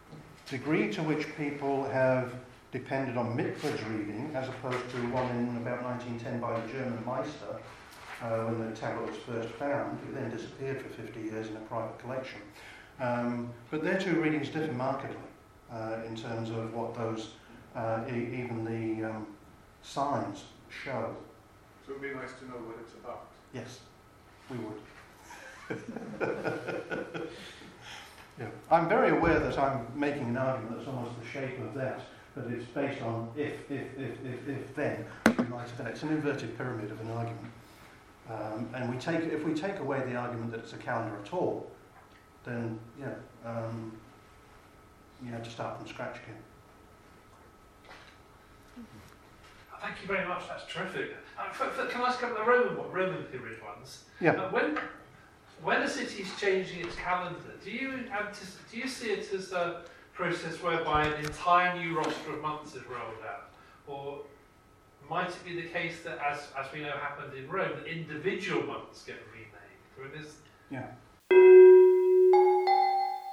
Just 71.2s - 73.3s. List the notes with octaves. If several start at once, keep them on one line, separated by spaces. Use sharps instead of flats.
F#4
G#5
G5